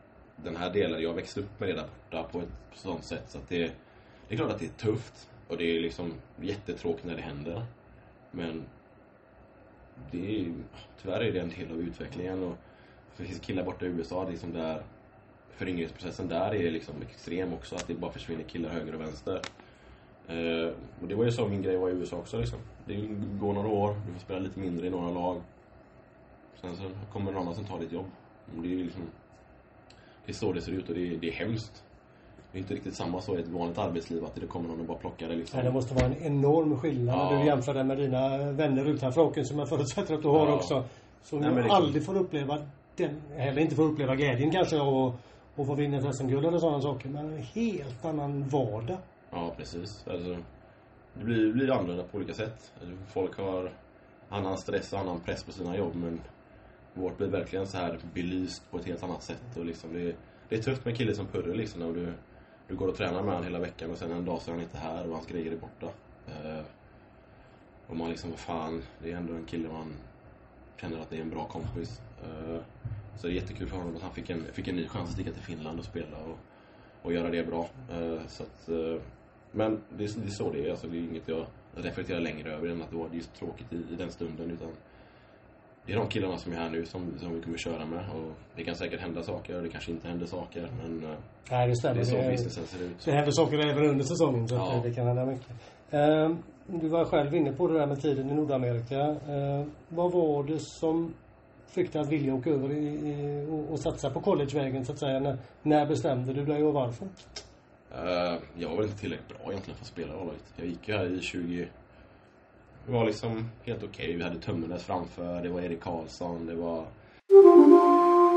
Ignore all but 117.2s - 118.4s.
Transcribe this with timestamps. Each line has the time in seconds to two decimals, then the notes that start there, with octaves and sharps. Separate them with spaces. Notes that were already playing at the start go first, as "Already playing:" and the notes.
117.31 G4
117.43 F4
117.56 D4
117.68 F4